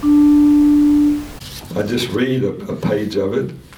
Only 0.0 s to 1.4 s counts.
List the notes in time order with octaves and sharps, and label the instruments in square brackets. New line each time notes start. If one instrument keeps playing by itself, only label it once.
[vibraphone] D4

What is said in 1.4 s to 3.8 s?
I just read a, a, page of it